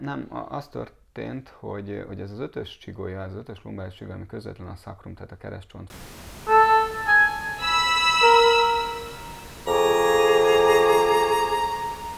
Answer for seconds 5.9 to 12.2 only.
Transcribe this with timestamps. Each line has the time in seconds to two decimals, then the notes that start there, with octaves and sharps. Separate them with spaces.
6.48 A4
7.08 G#5
7.63 B5 E6
8.23 A#4
9.67 F2 G#4 A#5 C#6 D6